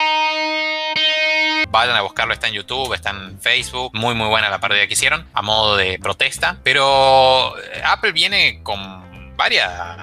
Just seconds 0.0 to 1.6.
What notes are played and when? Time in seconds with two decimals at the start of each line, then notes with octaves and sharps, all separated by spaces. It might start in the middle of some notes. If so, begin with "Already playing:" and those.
Already playing: D#4
0.96 D#4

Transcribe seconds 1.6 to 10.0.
Vayan a buscarlo. Está en YouTube, está en Facebook. Muy, muy buena la parodia que hicieron a modo de protesta. Pero eh, Apple viene con varias.